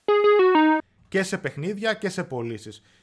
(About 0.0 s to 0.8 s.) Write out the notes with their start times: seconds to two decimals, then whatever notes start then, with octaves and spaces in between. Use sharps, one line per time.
0.08 G#4
0.24 G#4
0.39 F#4
0.55 D#4